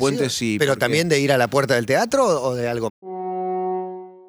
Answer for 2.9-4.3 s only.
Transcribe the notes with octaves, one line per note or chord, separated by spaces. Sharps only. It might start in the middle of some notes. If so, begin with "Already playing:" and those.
F#3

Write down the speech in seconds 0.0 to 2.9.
Puente sí, ¿Pero porque- también de ir a la puerta del teatro o de algo